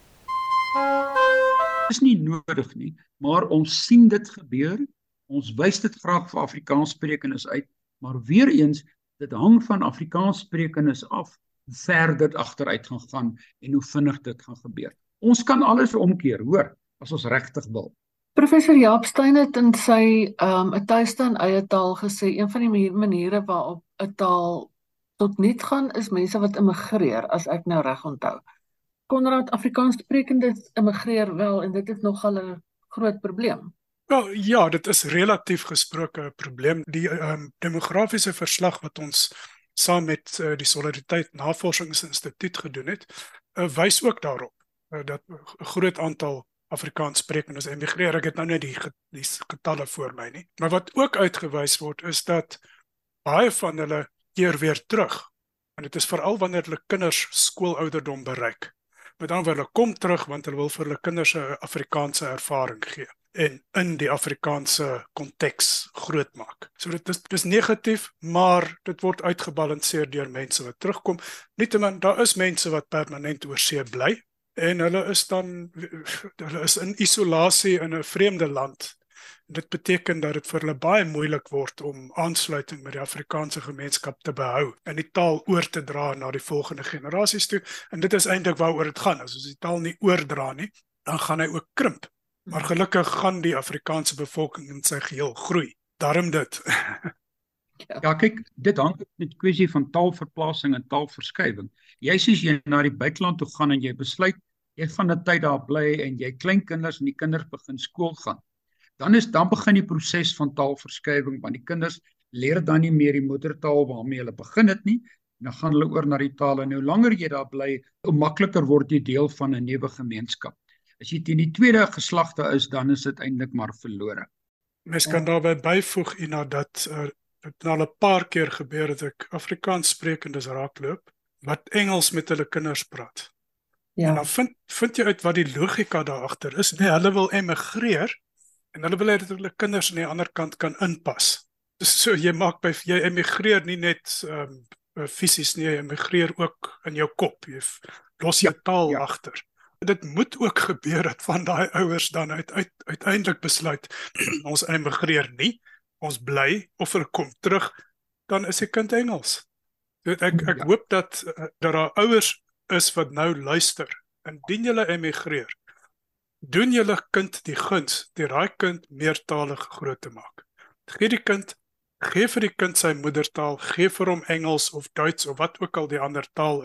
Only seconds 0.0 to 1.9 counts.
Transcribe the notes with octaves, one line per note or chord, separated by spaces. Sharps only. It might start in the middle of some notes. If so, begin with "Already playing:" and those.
C6
C6
C#4
C5
E5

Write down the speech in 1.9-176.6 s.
is nie nodig nie, maar ons sien dit gebeur. Ons wys dit graag vir Afrikaanssprekendes uit, maar weer eens dit hang van Afrikaanssprekendes af hoe ver dit agteruit gaan gaan en hoe vinnig dit gaan gebeur. Ons kan alles omkeer, hoor, as ons regtig wil. Professor Jaap Steyn het in sy um 'n tuiste in eie taal gesê een van die maniere waarop 'n taal tot nut gaan is mense wat immigreer as ek nou reg onthou. Konrad Afrikaanssprekendes immigreer wel en dit is nogal 'n groot probleem. Wel ja, dit is relatief gesproke 'n probleem. Die um, demografiese verslag wat ons saam met uh, die Solidariteit Navorsingsinstituut gedoen het, uh, wys ook daarop uh, dat 'n groot aantal Afrikaanssprekendes emigreer. Ek het nou net die, die getalle voor my nie. Maar wat ook uitgewys word is dat baie van hulle keer weer terug. En dit is veral wanneer hulle kinders skoolouderdom bereik. Met ander woorde, kom terug want hulle wil vir hulle kinders 'n Afrikaanse ervaring gee en in die Afrikaanse konteks grootmaak. So dit is dis negatief, maar dit word uitgebalanseer deur mense wat terugkom. Nietemin daar is mense wat permanent oor see bly en hulle is dan hulle is in isolasie in 'n vreemde land. Dit beteken dat dit vir hulle baie moeilik word om aansluiting met die Afrikaanse gemeenskap te behou en die taal oor te dra na die volgende generasies toe. En dit is eintlik waaroor dit gaan. As ons die taal nie oordra nie, dan gaan hy ook krimp. Maar gelukkig gaan die Afrikaanse bevolking in sy geheel groei. Daarom dit. Ja. ja, kyk, dit hang met kwessie van taalverplasing en taalverskywing. Jy sies jy na die buiteland toe gaan en jy besluit jy gaan 'n tyd daar bly en jy klein kinders en die kinders begin skool gaan. Dan is dan begin die proses van taalverskywing want die kinders leer dan nie meer die moedertaal waarmee hulle begin het nie. Dan gaan hulle oor na die taal en hoe langer jy daar bly, hoe makliker word jy deel van 'n nuwe gemeenskap. As jy teen die tweede geslagte is, dan is dit eintlik maar verlore. Mens kan ja. daarbey byvoeg ina dat uh, dit nou 'n paar keer gebeur het ek Afrikaans sprekendes raakloop wat Engels met hulle kinders praat. Ja. En dan vind vind jy uit wat die logika daar agter is. Nee, hulle wil emigreer en hulle wil hê dat hulle kinders aan die ander kant kan inpas. Dis so jy maak by jy emigreer nie net ehm um, fisies nie, jy emigreer ook in jou kop. Jy los jou ja, taal ja. agter dit moet ook gebeur dat van daai ouers dan uit, uit uiteindelik besluit ons emigreer nie ons bly of hulle kom terug dan is die kind Engels. Ek ek ja. hoop dat dat daar ouers is wat nou luister indien jy emigreer doen julle kind die guns die raai kind meertalig groot te maak. Gee die kind gee vir die kind sy moedertaal, gee vir hom Engels of Duits of wat ook al die ander taal